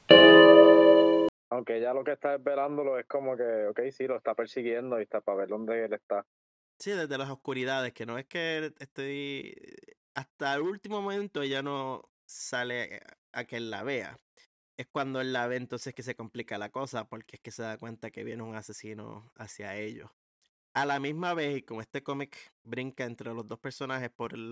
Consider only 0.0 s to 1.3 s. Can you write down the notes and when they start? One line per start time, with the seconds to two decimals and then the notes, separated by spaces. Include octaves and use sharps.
0.11 E4 G#4 C5 D5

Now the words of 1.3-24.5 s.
aunque ya lo que está esperándolo es como que, ok, sí, lo está persiguiendo y está para ver dónde él está. Sí, desde las oscuridades, que no es que estoy... Hasta el último momento ella no sale a que él la vea. Es cuando él la ve entonces que se complica la cosa, porque es que se da cuenta que viene un asesino hacia ellos. A la misma vez, y como este cómic brinca entre los dos personajes por el